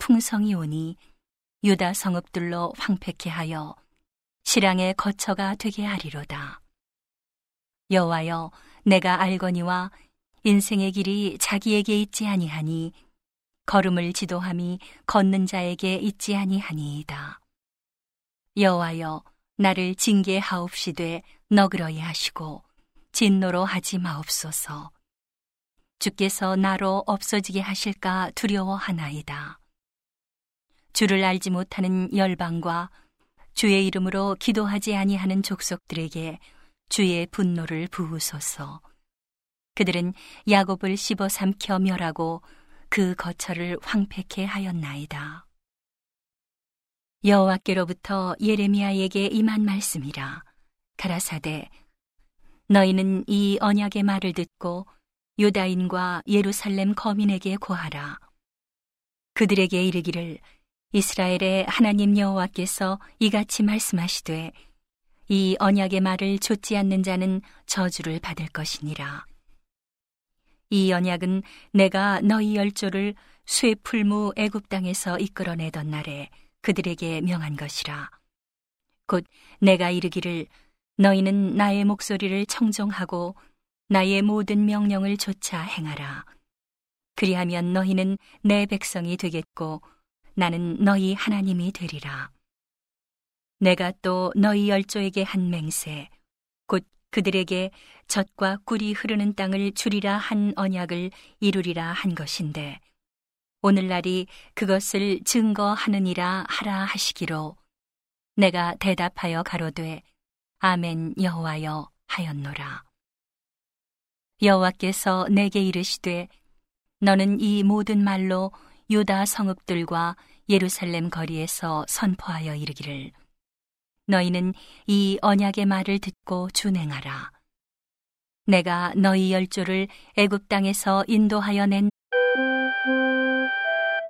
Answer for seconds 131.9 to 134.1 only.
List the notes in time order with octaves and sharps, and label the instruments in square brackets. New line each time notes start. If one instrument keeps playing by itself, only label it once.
[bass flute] B4 [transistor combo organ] G5
[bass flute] C4
C4
E5